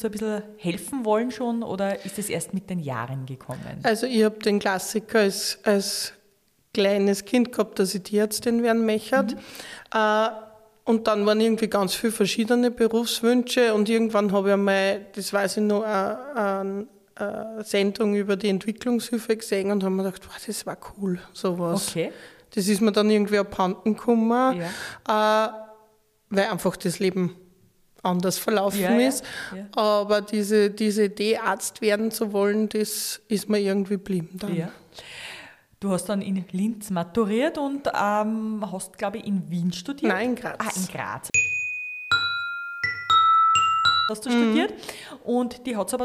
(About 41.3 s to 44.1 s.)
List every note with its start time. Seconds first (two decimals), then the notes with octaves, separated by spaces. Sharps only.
41.34 D#7
42.12 F6
42.84 B6
43.10 E6
43.55 F7
43.85 F6